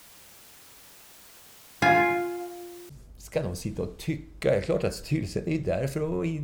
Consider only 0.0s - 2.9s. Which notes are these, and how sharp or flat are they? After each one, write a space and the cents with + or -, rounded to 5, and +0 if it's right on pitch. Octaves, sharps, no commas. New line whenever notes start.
F4 +0 G#5 +10